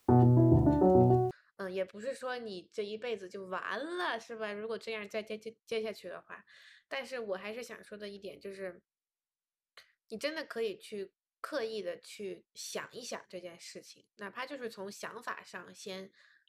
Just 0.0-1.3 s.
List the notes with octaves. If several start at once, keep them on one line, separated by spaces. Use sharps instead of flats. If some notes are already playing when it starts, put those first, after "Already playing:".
B2
B2
E4
D2
D4
F#3
B2
F#4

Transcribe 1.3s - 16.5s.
嗯，也不是说你这一辈子就完了，是吧？如果这样再接接接下去的话，但是我还是想说的一点就是，你真的可以去刻意的去想一想这件事情，哪怕就是从想法上先